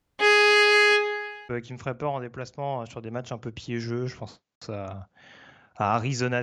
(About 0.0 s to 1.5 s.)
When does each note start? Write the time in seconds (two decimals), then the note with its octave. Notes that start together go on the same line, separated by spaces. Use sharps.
0.20 G#4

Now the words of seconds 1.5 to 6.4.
euh, qui me ferait peur en déplacement sur des matchs un peu piégeux. Je pense ça Arizona